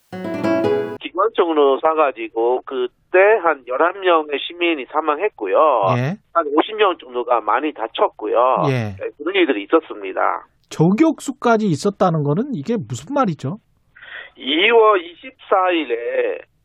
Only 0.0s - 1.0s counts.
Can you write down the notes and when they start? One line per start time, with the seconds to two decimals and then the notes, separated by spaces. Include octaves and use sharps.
0.12 F#3
0.24 E4
0.34 D4
0.38 B2
0.43 C#4 E4
0.64 B2 G#4 B4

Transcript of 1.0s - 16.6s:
기관총으로 쏴가지고 그 때 한 11명의 시민이 사망했고요. 예. 한 50명 정도가 많이 다쳤고요. 예. 네, 그런 일들이 있었습니다. 저격수까지 있었다는 거는 이게 무슨 말이죠? 2월 24일에